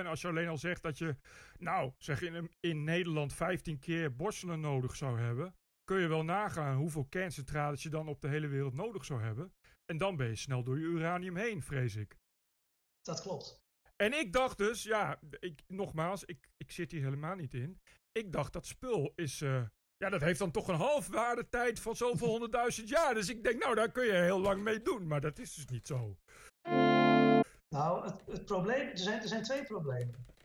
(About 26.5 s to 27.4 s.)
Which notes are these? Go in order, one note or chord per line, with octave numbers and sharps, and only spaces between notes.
D3 A3 C4 F4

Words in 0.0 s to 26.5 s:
En als je alleen al zegt dat je, nou, zeg in, in Nederland 15 keer borstelen nodig zou hebben. Kun je wel nagaan hoeveel kerncentrales je dan op de hele wereld nodig zou hebben. En dan ben je snel door je uranium heen, vrees ik. Dat klopt. En ik dacht dus, ja, ik, nogmaals, ik, ik zit hier helemaal niet in. Ik dacht dat spul is, uh, ja, dat heeft dan toch een halfwaardetijd van zoveel honderdduizend jaar. Dus ik denk, nou, daar kun je heel lang mee doen. Maar dat is dus niet zo.